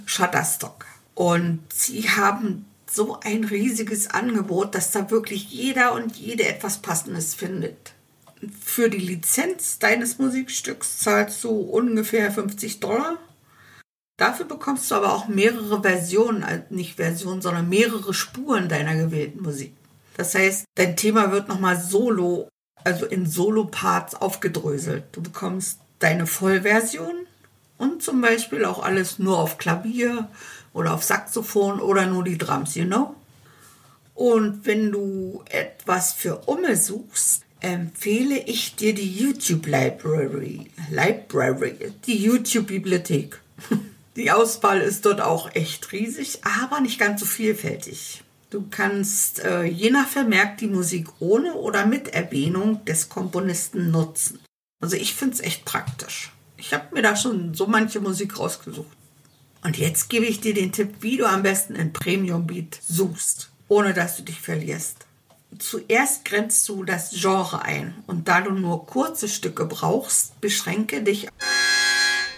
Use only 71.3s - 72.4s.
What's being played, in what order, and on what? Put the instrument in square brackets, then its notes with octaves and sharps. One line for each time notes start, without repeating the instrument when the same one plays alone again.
[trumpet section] A#3 C#4 F#4 G4 C5 G#5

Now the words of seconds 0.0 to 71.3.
Shutterstock. Und sie haben so ein riesiges Angebot, dass da wirklich jeder und jede etwas Passendes findet für die Lizenz deines Musikstücks zahlst du ungefähr 50 Dollar. Dafür bekommst du aber auch mehrere Versionen, also nicht Versionen, sondern mehrere Spuren deiner gewählten Musik. Das heißt, dein Thema wird nochmal solo, also in Solo-Parts aufgedröselt. Du bekommst deine Vollversion und zum Beispiel auch alles nur auf Klavier oder auf Saxophon oder nur die Drums, you know? Und wenn du etwas für Umme suchst, empfehle ich dir die YouTube Library. Library, die YouTube Bibliothek. Die Auswahl ist dort auch echt riesig, aber nicht ganz so vielfältig. Du kannst äh, je nach Vermerk die Musik ohne oder mit Erwähnung des Komponisten nutzen. Also ich finde es echt praktisch. Ich habe mir da schon so manche Musik rausgesucht. Und jetzt gebe ich dir den Tipp, wie du am besten in Premium Beat suchst, ohne dass du dich verlierst zuerst grenzt du das Genre ein und da du nur kurze Stücke brauchst, beschränke dich